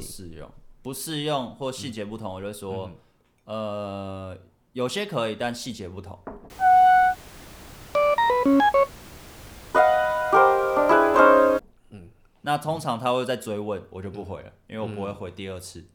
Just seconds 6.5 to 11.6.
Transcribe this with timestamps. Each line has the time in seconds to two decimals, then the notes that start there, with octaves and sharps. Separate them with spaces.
6.61 F#5
7.95 D5
8.18 A#5
8.30 B4
8.46 C#4
8.60 G#5
8.74 C#5
9.75 B4 D#5 F5 F#5
10.32 G4 A#4 C5
10.76 D4
10.89 E4 G#4 B4
11.14 C#4 D#4 C5 C#5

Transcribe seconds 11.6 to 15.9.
嗯，那通常他会再追问，我就不回了，嗯、因为我不会回第二次。